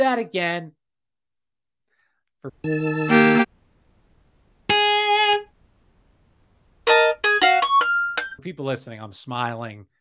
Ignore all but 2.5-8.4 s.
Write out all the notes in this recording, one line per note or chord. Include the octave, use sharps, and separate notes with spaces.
D#3 A5 E6
A#3 G4
G#4
A#4 D#5 A5
G#4
F#4 F5
C#6
F6
G6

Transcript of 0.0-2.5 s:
that again. For